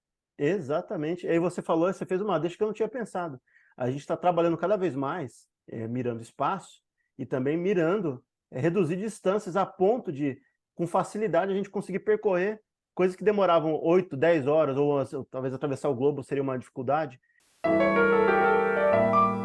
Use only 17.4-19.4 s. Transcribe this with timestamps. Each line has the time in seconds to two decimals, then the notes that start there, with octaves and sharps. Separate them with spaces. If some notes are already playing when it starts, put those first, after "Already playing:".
17.64 G2 E3 A3 E5
17.80 C#5
17.96 A#4
18.12 A4
18.28 G4
18.40 A#4
18.44 A4
18.76 D5
18.92 A2 G3 A#3 E5
19.13 D6